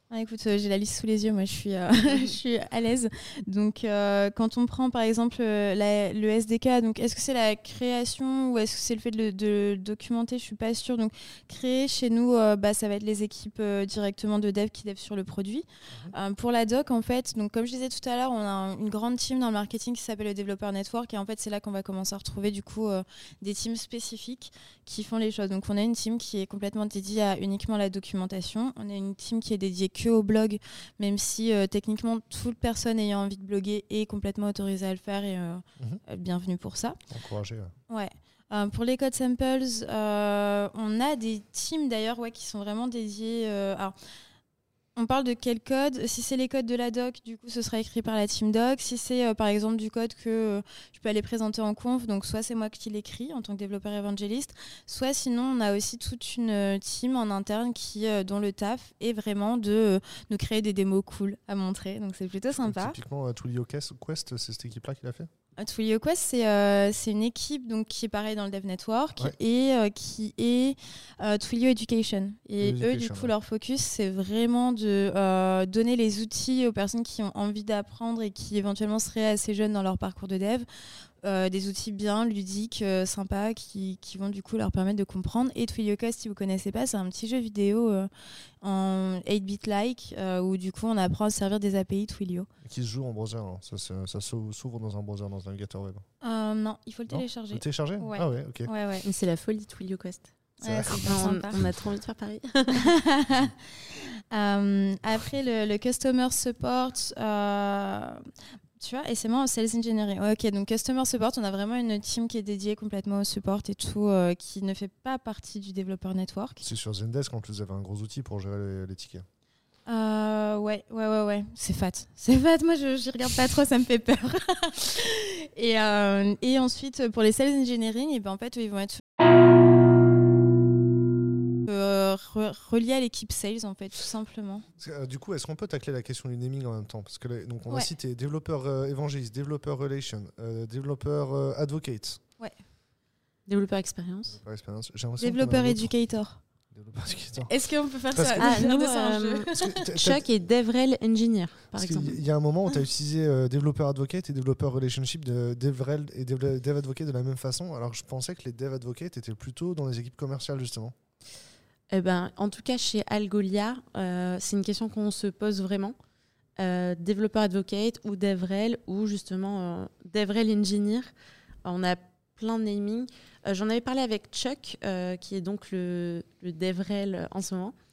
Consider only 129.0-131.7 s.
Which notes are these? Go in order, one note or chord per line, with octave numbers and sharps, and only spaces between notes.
B1 B2 E4 F4 E5 A#5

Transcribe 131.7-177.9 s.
euh, re- reliés à l'équipe sales, en fait, tout simplement. Euh, du coup, est-ce qu'on peut tacler la question du naming en même temps? Parce que là, donc on a Ouais. cité développeur euh, évangéliste, développeur relation, euh, développeur euh, advocate. Développeur expérience. Développeur éducator. Développeur éducateur. Est-ce qu'on peut faire Parce ça que- Ah, nous, un euh, que Chuck et DevRel Engineer, par parce exemple. qu'il y a un moment où tu as utilisé euh, développeur advocate et développeur relationship de DevRel et dev, dev advocate de la même façon, alors je pensais que les dev advocates étaient plutôt dans les équipes commerciales justement. Eh ben, en tout cas, chez Algolia, euh, c'est une question qu'on se pose vraiment. Euh, développeur advocate ou DevRel ou justement euh, DevRel Engineer. On a plein de naming. Euh, J'en avais parlé avec Chuck, euh, qui est donc le, le DevRel en ce moment.